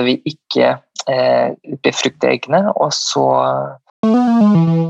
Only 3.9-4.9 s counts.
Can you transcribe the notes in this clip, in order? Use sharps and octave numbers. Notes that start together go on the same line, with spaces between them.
A3
B3
A#3
G#3
E3
E3